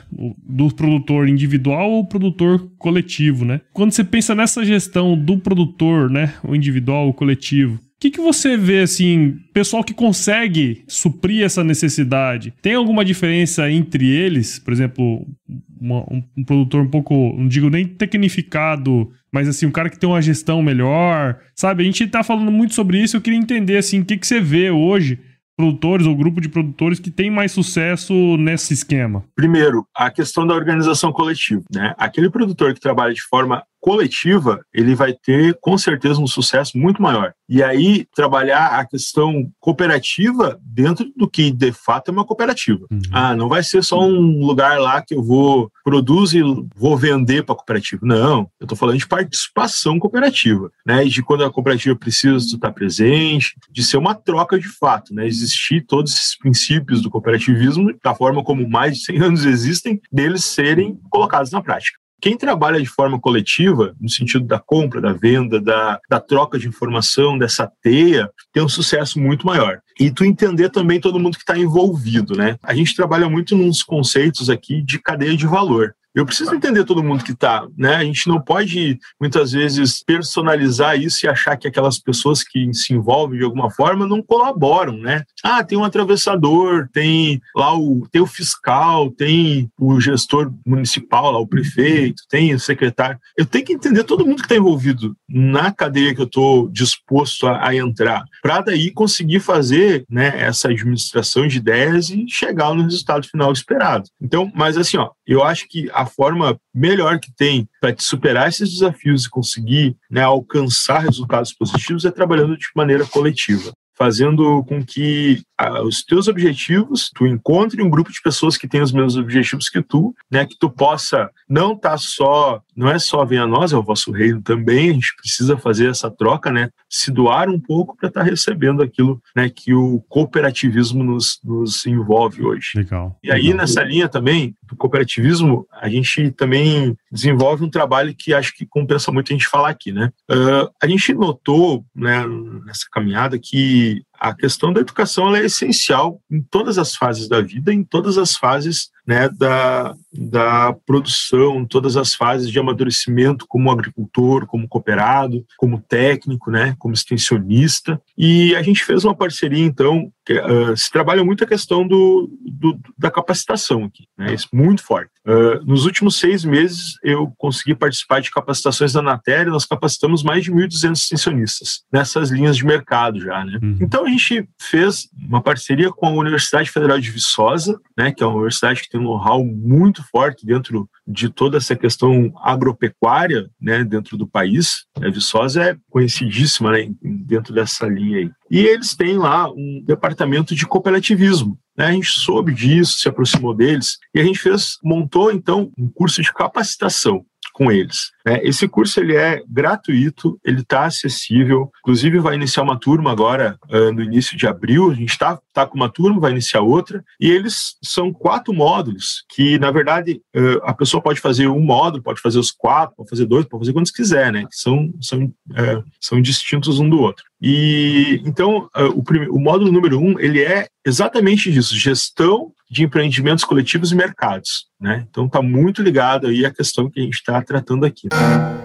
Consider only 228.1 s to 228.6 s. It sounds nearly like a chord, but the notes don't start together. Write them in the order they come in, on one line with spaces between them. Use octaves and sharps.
D#3 C4 B3 A#2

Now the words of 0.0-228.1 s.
Do produtor individual ou produtor coletivo, né? Quando você pensa nessa gestão do produtor, né, o individual ou coletivo, o que, que você vê, assim, pessoal que consegue suprir essa necessidade? Tem alguma diferença entre eles? Por exemplo, uma, um, um, produtor um pouco, não digo nem tecnificado, mas assim, um cara que tem uma gestão melhor, sabe? A gente tá falando muito sobre isso, eu queria entender, assim, o que, que você vê hoje produtores ou grupo de produtores que tem mais sucesso nesse esquema? Primeiro, a questão da organização coletiva. Né? Aquele produtor que trabalha de forma coletiva, ele vai ter com certeza um sucesso muito maior. E aí, trabalhar a questão cooperativa dentro do que de fato é uma cooperativa. Uhum. Ah, não vai ser só um lugar lá que eu vou produzir e vou vender para a cooperativa. Não, eu estou falando de participação cooperativa, né? De quando a cooperativa precisa estar presente, de ser uma troca de fato, né? Existir todos esses princípios do cooperativismo, da forma como mais de 100 anos existem, deles serem colocados na prática. Quem trabalha de forma coletiva, no sentido da compra, da venda, da, da troca de informação, dessa teia, tem um sucesso muito maior. E tu entender também todo mundo que está envolvido, né? A gente trabalha muito nos conceitos aqui de cadeia de valor. Eu preciso entender todo mundo que está, né? A gente não pode muitas vezes personalizar isso e achar que aquelas pessoas que se envolvem de alguma forma não colaboram, né? Ah, tem um atravessador, tem lá o tem o fiscal, tem o gestor municipal, lá o prefeito, tem o secretário. Eu tenho que entender todo mundo que está envolvido na cadeia que eu estou disposto a, a entrar, para daí conseguir fazer, né, essa administração de ideias e chegar no resultado final esperado. Então, mas assim, ó, eu acho que a forma melhor que tem para te superar esses desafios e conseguir né, alcançar resultados positivos é trabalhando de maneira coletiva fazendo com que ah, os teus objetivos, tu encontre um grupo de pessoas que tem os mesmos objetivos que tu, né, que tu possa não estar tá só, não é só venha a nós, é o vosso reino também, a gente precisa fazer essa troca, né, se doar um pouco para estar tá recebendo aquilo, né, que o cooperativismo nos, nos envolve hoje. Legal. E aí legal. nessa linha também do cooperativismo, a gente também desenvolve um trabalho que acho que compensa muito a gente falar aqui, né? Uh, a gente notou, né, nessa caminhada que a questão da educação é essencial em todas as fases da vida, em todas as fases né, da, da produção, todas as fases de amadurecimento como agricultor, como cooperado, como técnico, né, como extensionista. E a gente fez uma parceria, então, que, uh, se trabalha muito a questão do, do da capacitação aqui, né, isso muito forte. Uh, nos últimos seis meses, eu consegui participar de capacitações da Anatéria, nós capacitamos mais de 1.200 extensionistas nessas linhas de mercado já. Né? Uhum. Então, a gente fez uma parceria com a Universidade Federal de Viçosa, né, que é uma universidade que tem um know-how muito forte dentro de toda essa questão agropecuária né, dentro do país. A Viçosa é conhecidíssima né, dentro dessa linha aí. E eles têm lá um departamento de cooperativismo. Né? A gente soube disso, se aproximou deles, e a gente fez, montou então um curso de capacitação com eles. Né? Esse curso ele é gratuito, ele está acessível. Inclusive vai iniciar uma turma agora uh, no início de abril. A gente está tá com uma turma, vai iniciar outra. E eles são quatro módulos que, na verdade, uh, a pessoa pode fazer um módulo, pode fazer os quatro, pode fazer dois, pode fazer quantos quiser, né? São são uh, são distintos um do outro. E então o, o módulo número um ele é exatamente isso: gestão de empreendimentos coletivos e mercados. Né? Então está muito ligado aí à questão que a gente está tratando aqui.